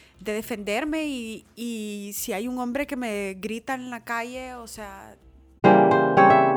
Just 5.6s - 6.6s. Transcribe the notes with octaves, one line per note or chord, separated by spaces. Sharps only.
C#3 E3 G3 A#3 C5
C5
C#3 G3 C4 C#5
E5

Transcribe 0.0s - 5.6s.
defenderme y, si hay un hombre que me grita en la calle, o sea,